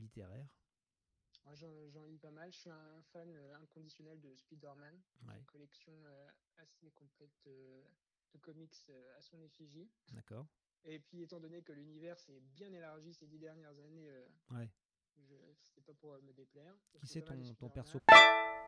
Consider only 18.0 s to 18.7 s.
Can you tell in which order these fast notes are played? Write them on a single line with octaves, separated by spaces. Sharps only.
A5 E5 D6